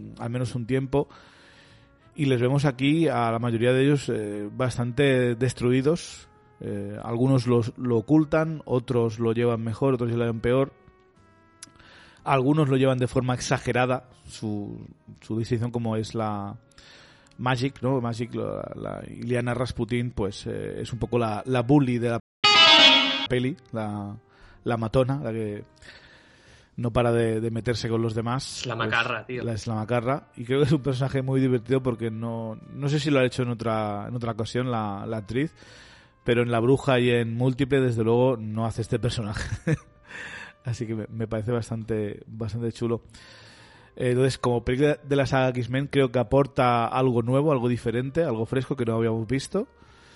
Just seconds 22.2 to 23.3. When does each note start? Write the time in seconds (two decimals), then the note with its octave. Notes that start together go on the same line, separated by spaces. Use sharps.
22.44 G#4
22.56 E4
22.67 D#4
22.79 C#4